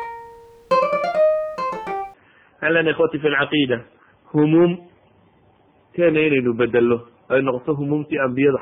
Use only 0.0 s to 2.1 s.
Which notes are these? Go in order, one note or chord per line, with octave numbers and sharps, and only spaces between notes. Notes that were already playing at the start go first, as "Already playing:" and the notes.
Already playing: A#4
C5
D5
D5
F5
D#5
C5
A4
G4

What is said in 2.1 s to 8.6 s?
Waxaan lena ikhwati fi lcaqiida humuum. Teena inaynu bedello ay noqoto humuumtii ambiyadu